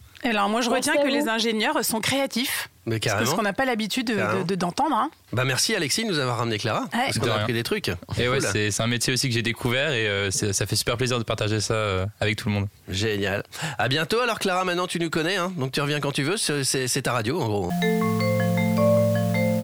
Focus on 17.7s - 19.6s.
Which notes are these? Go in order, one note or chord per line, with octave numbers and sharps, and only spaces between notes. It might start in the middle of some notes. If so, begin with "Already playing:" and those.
Already playing: F3
A3 A4
A2
A2 C5
F3
A3
A2 D5
A2
F3
A3 C5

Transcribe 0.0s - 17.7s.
Alors moi je retiens que les ingénieurs sont créatifs. Mais C'est Parce carrément. qu'on n'a pas l'habitude de- Carrément. de- de- d'entendre. hein. Bah merci Alexis de nous avoir ramené Clara. Parce De qu'on a appris des trucs. Et ouais, Cool. c'est c'est un métier aussi que j'ai découvert et euh, ça fait super plaisir de partager ça euh, avec tout le monde. Génial. À bientôt alors Clara, maintenant tu nous connais, hein, donc tu reviens quand tu veux, c'est ta radio en gros.